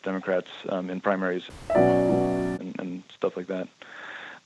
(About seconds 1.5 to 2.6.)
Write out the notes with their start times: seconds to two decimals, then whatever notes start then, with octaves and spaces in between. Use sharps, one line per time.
1.70 E5
1.75 B2 F#3 C#4 D5
2.09 B2 F#3